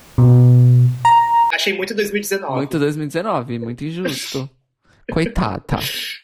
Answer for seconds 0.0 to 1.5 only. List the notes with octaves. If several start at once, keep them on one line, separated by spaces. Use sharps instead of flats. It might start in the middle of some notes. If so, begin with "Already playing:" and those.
B2
A#5